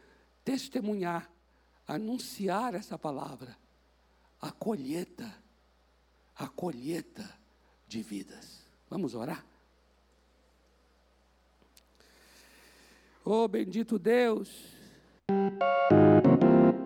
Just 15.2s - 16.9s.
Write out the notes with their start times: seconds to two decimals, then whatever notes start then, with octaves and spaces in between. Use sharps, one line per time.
15.29 G3
15.61 C#5 F5
15.90 G#2 D#3 G#3 D#4 F4 F#4
16.25 C#3 E3 F#3 A#3 C4 C#4
16.41 E3 G3 A#3 C4 F4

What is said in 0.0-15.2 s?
Testemunhar, anunciar essa palavra, a colheita, a colheita de vidas. Vamos orar? Oh, bendito Deus.